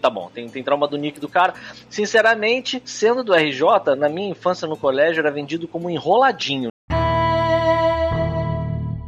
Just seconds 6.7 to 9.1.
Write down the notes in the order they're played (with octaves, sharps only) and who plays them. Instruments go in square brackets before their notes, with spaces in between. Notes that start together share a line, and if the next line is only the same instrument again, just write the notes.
[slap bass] D#2 A#2 [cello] E4
[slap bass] D#1 E2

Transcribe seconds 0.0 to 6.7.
Tá bom. Tem, tem trauma do nick do cara. Sinceramente, sendo do RJ, na minha infância no colégio era vendido como enroladinho.